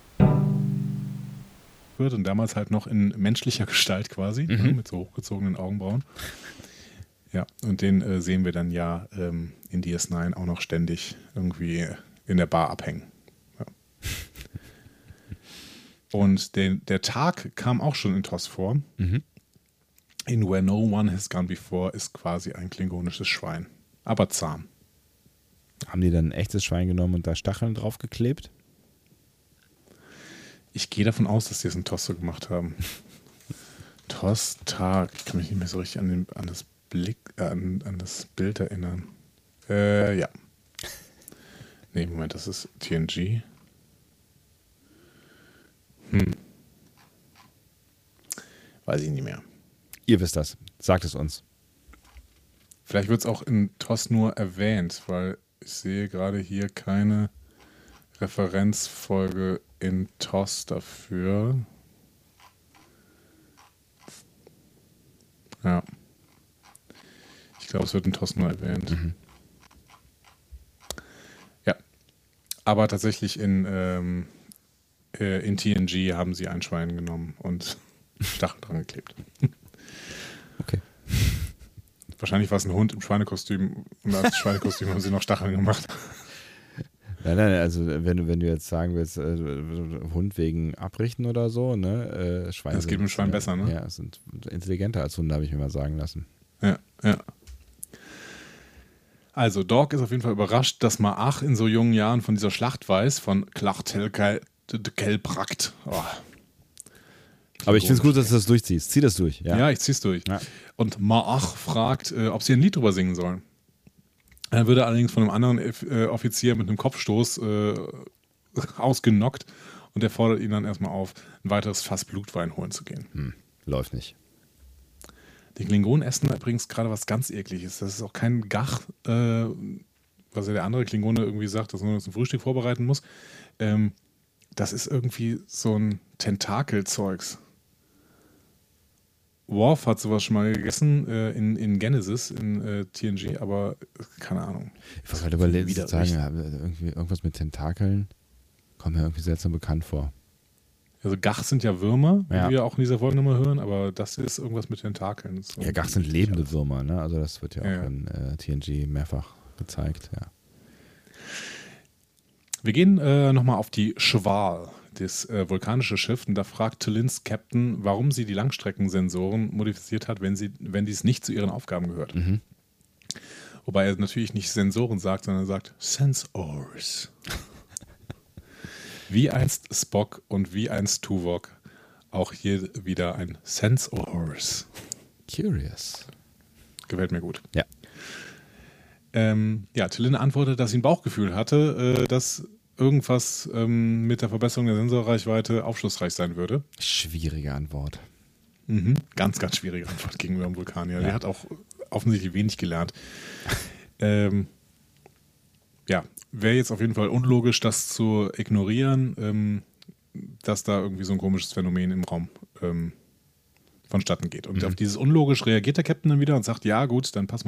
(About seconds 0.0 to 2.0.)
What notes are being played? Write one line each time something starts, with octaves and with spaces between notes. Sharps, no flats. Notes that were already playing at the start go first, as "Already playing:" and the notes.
B2 D3 G3